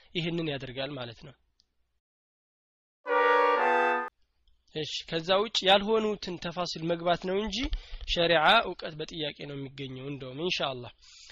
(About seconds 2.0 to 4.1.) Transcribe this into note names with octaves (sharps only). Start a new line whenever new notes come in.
D4 G4 A#4 B4 C#5
B3 F4 G#4 B4 G5 A5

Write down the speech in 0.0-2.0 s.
ይህንን ያደርጋል ማለት ነው